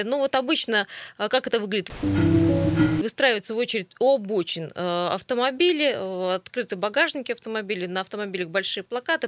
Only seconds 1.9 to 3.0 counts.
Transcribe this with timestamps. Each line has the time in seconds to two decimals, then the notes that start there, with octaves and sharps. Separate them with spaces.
2.03 G2
2.18 E3
2.33 E3
2.48 C#4
2.64 D#3
2.79 D#3